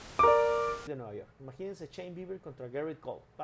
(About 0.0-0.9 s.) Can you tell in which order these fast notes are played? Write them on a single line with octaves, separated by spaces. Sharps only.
D6 A#4 D5